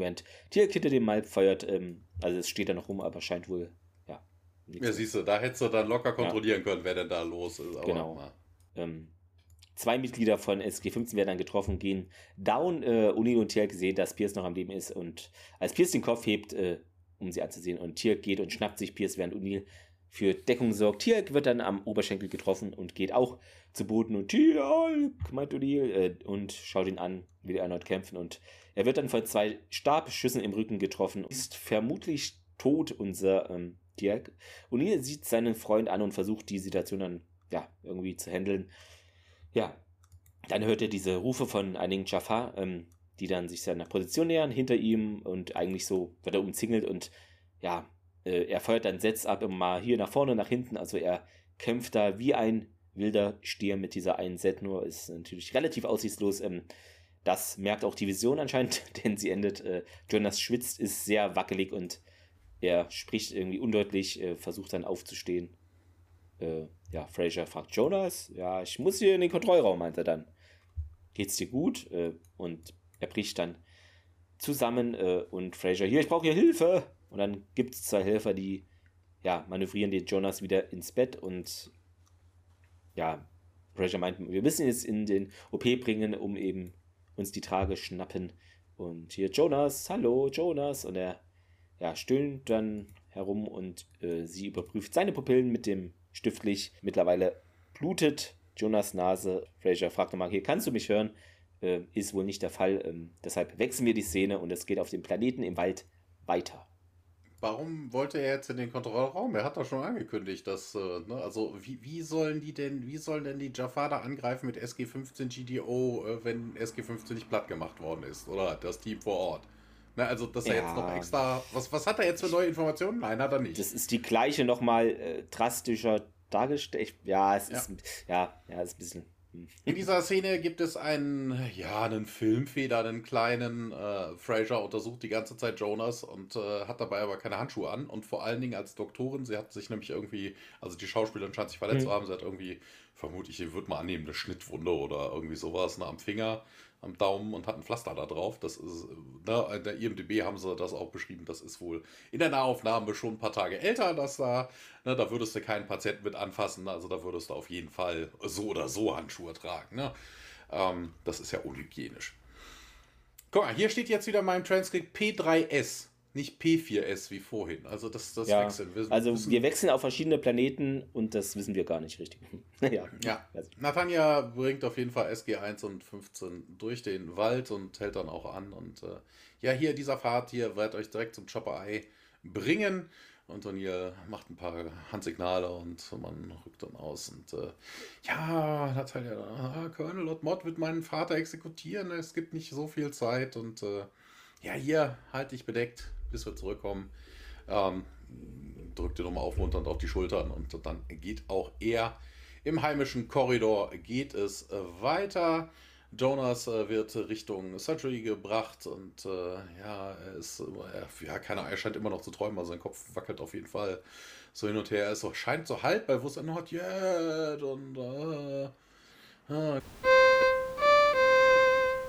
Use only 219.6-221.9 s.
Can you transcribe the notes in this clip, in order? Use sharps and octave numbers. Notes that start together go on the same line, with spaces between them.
C5
D5
C5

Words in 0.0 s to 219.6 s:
während Tierk hinter dem Malp feuert. Ähm, also es steht da noch rum, aber scheint wohl, ja. Ja, siehst du, da hättest du dann locker kontrollieren ja. können, wer denn da los ist. genau. Ähm, zwei Mitglieder von SG15 werden dann getroffen, gehen down. Äh, Uni und Tierk sehen, dass Pierce noch am Leben ist und als Pierce den Kopf hebt, äh, um sie anzusehen, und Tierk geht und schnappt sich Pierce, während O'Neill für Deckung sorgt. Tierk wird dann am Oberschenkel getroffen und geht auch zu Boden und Tierk, meint O'Neill, äh, und schaut ihn an, will erneut kämpfen und er wird dann von zwei Stabschüssen im Rücken getroffen, ist vermutlich tot, unser ähm, Tierk. O'Neill sieht seinen Freund an und versucht die Situation dann, ja, irgendwie zu handeln. Ja, dann hört er diese Rufe von einigen Jafar, ähm, die dann sich seiner Position nähern, hinter ihm und eigentlich so wird er umzingelt und ja, er feuert dann Sets ab, immer hier nach vorne, nach hinten, also er kämpft da wie ein wilder Stier mit dieser einen Set, nur ist natürlich relativ aussichtslos. Ähm, das merkt auch die Vision anscheinend, denn sie endet, äh, Jonas schwitzt, ist sehr wackelig und er spricht irgendwie undeutlich, äh, versucht dann aufzustehen. Äh, ja, Fraser fragt Jonas, ja, ich muss hier in den Kontrollraum, meint er dann. Geht's dir gut? Äh, und er bricht dann zusammen äh, und Fraser, hier, ich brauche hier Hilfe. Und dann gibt es zwei Helfer, die ja, manövrieren den Jonas wieder ins Bett und ja, Fraser meint, wir müssen jetzt in den OP bringen, um eben uns die Trage schnappen. Und hier Jonas, hallo Jonas. Und er ja, stöhnt dann herum und äh, sie überprüft seine Pupillen mit dem Stiftlicht. Mittlerweile blutet Jonas Nase. Fraser fragt nochmal, hier kannst du mich hören? Äh, ist wohl nicht der Fall. Ähm, deshalb wechseln wir die Szene und es geht auf dem Planeten im Wald weiter. Warum wollte er jetzt in den Kontrollraum? Er hat doch schon angekündigt, dass, äh, ne, also wie, wie sollen die denn, wie sollen denn die Jafada angreifen mit SG-15 GDO, äh, wenn SG-15 nicht platt gemacht worden ist? Oder das Team vor Ort? Ne, also, dass er ja. jetzt noch extra, was, was hat er jetzt für neue Informationen? Nein, hat er nicht. Das ist die gleiche nochmal äh, drastischer dargestellt. Ja, es ist, ja, ja, ist ein bisschen in dieser Szene gibt es einen, ja, einen Filmfeder, einen kleinen. Äh, Fraser untersucht die ganze Zeit Jonas und äh, hat dabei aber keine Handschuhe an. Und vor allen Dingen als Doktorin, sie hat sich nämlich irgendwie, also die Schauspielerin scheint sich verletzt mhm. zu haben, sie hat irgendwie, vermutlich, ich würde mal annehmen, eine Schnittwunde oder irgendwie sowas ne, am Finger am Daumen und hat ein Pflaster da drauf. Das ist, ne, in der IMDB haben sie das auch beschrieben. Das ist wohl in der Nahaufnahme schon ein paar Tage älter, dass da, ne, da würdest du keinen Patienten mit anfassen. Also da würdest du auf jeden Fall so oder so Handschuhe tragen. Ne? Ähm, das ist ja unhygienisch. Guck mal, hier steht jetzt wieder in meinem Transkript P3S nicht P4S wie vorhin. Also das, das ja, wechseln. Wir also wissen, wir wechseln auf verschiedene Planeten und das wissen wir gar nicht richtig. ja. ja. Nathania bringt auf jeden Fall SG1 und 15 durch den Wald und hält dann auch an. Und äh, ja, hier dieser Fahrt hier wird euch direkt zum Chopper Eye bringen. Und O'Neill macht ein paar Handsignale und man rückt dann aus. Und äh, ja, Natalia, ah, Colonel Lord Mott wird meinen Vater exekutieren. Es gibt nicht so viel Zeit. Und äh, ja, hier halte ich bedeckt bis wir zurückkommen. Ähm, drückt ihr nochmal aufmunternd auf die Schultern und dann geht auch er im heimischen Korridor geht es weiter. Jonas äh, wird Richtung Surgery gebracht und äh, ja, er ist, äh, ja, keine Ahnung, er scheint immer noch zu träumen, also sein Kopf wackelt auf jeden Fall so hin und her. Er ist so, scheint so haltbar, wo es not yet und äh, Ah,